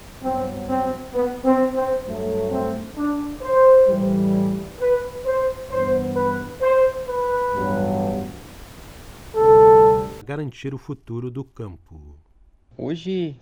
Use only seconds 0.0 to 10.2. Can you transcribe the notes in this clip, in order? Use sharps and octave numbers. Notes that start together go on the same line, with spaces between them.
G2 F#3 B3 C4
C4
B3
C4
C4
G2 F#3 A3
C4
D4
C5
A2 E3 G3
B4
C5
G2 E3 B3 C5
B4
C5
B4
A1 G2 F#3 B3
D2 C3 G3 A4